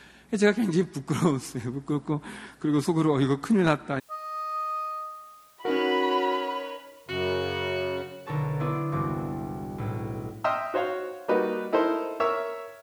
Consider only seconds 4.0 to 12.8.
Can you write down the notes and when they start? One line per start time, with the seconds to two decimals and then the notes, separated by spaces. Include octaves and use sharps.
4.10 D#5
5.65 C#4 D#4 F#4 A#4 B4 C#5 B5
7.09 F#2 C#3 F#4
8.26 B1 D3 A#4 C#5 A5 E7
8.60 B3 D4 E4 C5 D5
8.92 E1 C2 G2 C4 F#4 D6
9.78 B1 A2
10.44 D#5 E5 G5 C6 E6 F6
10.74 F#4 C5 C#5 F5 F#5
11.28 G3 A#3 D#4 F#4 B4
11.72 D#4 E4 A4 A#4 C5 D#5
12.20 A#4 C#5 E5 C#6 E6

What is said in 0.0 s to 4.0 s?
제가 굉장히 부끄러웠어요. 부끄럽고, 그리고 속으로, 어, 이거 큰일 났다.